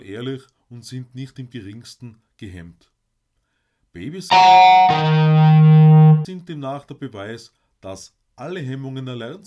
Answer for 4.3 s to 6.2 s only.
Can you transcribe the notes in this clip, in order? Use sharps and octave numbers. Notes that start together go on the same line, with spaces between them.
F#5 A#5
D#3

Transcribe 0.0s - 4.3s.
ehrlich und sind nicht im geringsten gehemmt. Babys